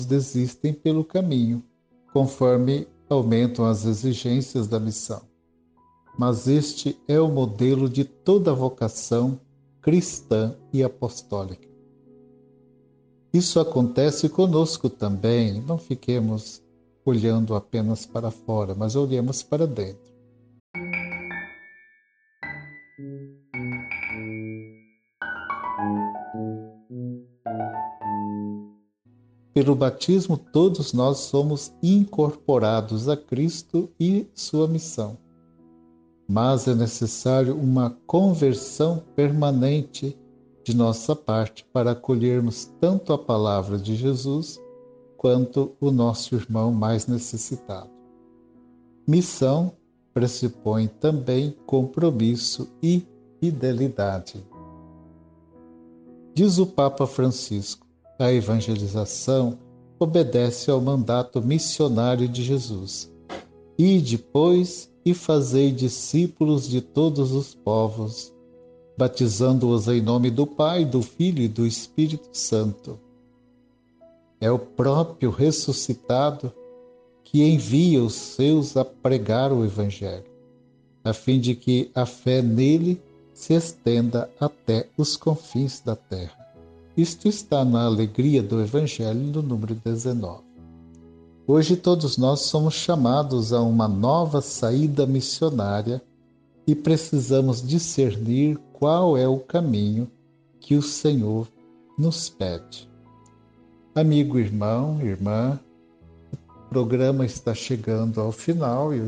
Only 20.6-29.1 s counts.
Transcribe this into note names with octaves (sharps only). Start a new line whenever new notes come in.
F3 C#7
D7
C#7
A6
D3 B6
C#3
B2 C#7
C#7
D7
D7
A2 C#7
F#6
F6
C#6
B5
G#2 G#5
A5
F#5
A2
B2
A2 F5
F#5
A5
G#2 A5